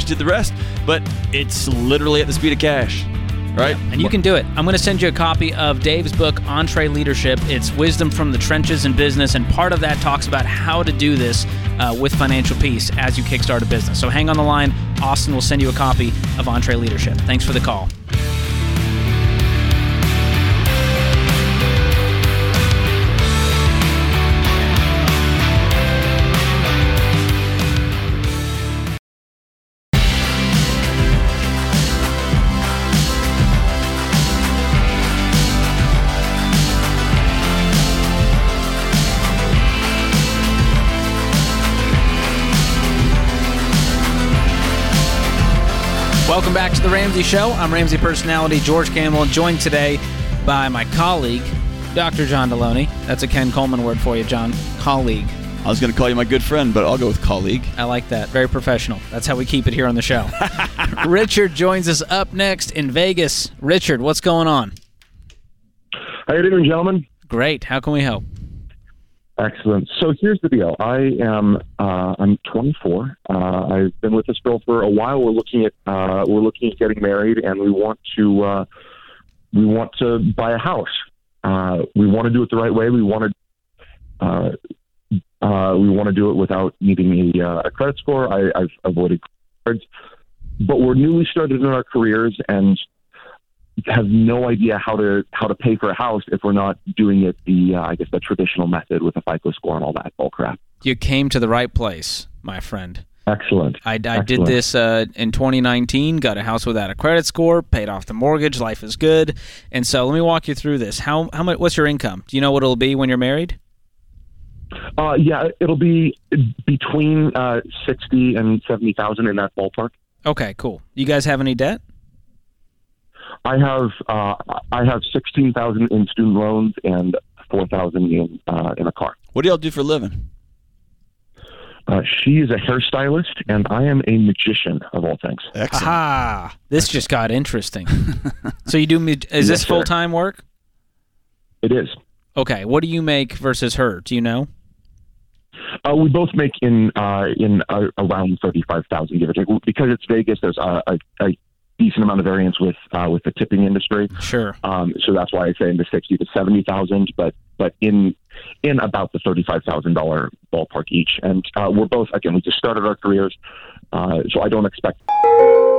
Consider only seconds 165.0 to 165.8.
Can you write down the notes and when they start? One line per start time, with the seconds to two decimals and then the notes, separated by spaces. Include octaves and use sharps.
165.09 G#5
165.24 A#4
165.39 C4 G4 C5
165.55 C5